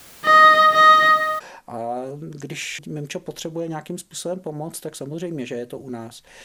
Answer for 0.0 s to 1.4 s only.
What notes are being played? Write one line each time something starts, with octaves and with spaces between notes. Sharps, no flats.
D#5
D#5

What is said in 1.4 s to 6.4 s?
A když Mimčo potřebuje nějakým způsobem pomoc, tak samozřejmě, že je to u nás.